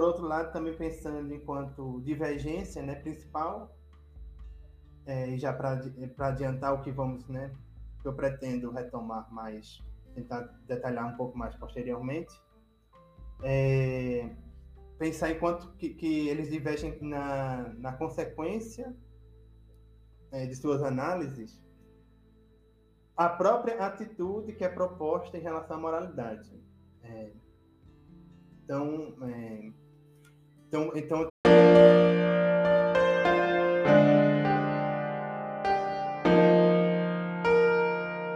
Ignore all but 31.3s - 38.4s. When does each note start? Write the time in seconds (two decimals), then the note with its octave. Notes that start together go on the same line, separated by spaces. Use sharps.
31.45 F3 A#3 D4 D5
31.75 D5
32.65 D5
32.95 C5
33.25 F4
33.85 D3 G#3 D4
34.45 G4
35.65 G4
36.25 F3 A#3 D#4
37.45 A#4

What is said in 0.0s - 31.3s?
outro lado, também pensando enquanto divergência né, principal, é, e já para adiantar o que vamos, né, que eu pretendo retomar mais, tentar detalhar um pouco mais posteriormente, é, pensar enquanto que, que eles divergem na, na consequência é, de suas análises, a própria atitude que é proposta em relação à moralidade. Então, é, então, então